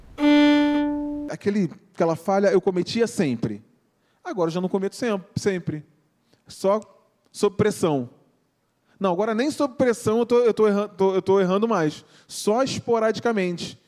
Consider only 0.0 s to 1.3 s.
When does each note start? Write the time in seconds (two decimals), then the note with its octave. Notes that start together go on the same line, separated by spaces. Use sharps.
0.20 D4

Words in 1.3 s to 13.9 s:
aquele, aquela falha eu cometia sempre. Agora eu já não cometo sempre. Só sob pressão. Não, agora nem sob pressão eu estou errando mais. Só esporadicamente.